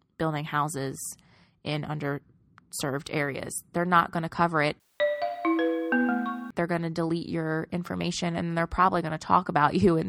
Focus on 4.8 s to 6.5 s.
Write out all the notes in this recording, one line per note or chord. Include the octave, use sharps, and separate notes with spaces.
D5
F5
E4
B4
B3
A3
C#6